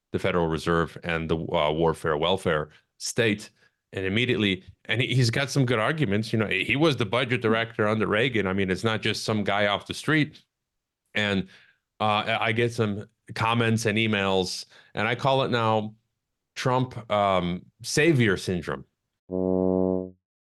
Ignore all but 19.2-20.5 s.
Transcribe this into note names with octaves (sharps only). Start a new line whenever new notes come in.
F#2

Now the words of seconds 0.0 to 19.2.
the Federal Reserve and the uh, warfare welfare state. And immediately, and he's got some good arguments. You know, he was the budget director under Reagan. I mean, it's not just some guy off the street. And uh, I get some comments and emails, and I call it now Trump um, savior syndrome,